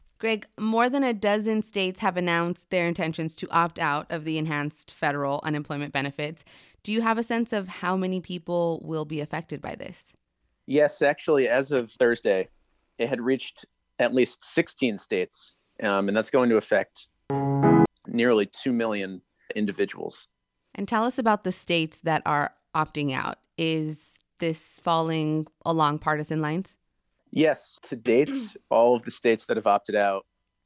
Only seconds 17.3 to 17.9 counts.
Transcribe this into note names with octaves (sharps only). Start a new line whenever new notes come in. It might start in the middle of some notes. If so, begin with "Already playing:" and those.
Already playing: C#3
E3 G#3 B3